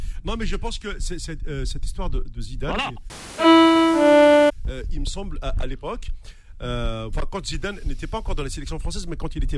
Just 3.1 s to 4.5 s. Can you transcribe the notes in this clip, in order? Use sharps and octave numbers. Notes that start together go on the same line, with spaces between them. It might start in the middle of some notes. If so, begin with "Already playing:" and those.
E4
D4